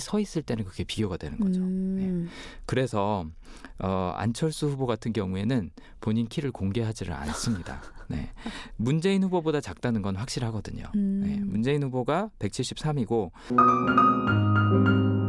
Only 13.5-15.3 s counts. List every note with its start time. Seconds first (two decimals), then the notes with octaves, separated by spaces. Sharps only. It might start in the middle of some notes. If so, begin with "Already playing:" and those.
Already playing: B2
13.58 D#6
13.68 D6
13.83 G#3 C4 F6
13.97 D#6
14.26 G#2 F6
14.56 F6
14.71 G3 C4
14.86 F6